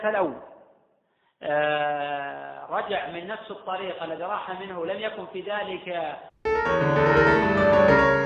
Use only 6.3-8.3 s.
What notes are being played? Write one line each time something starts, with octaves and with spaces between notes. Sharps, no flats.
A4
A#4
E2 C#5
D3
E2 A4
A#4
E2
A#4
A3 A4
G2
G2 D5
G2 C#5
C#3 A#4
C#5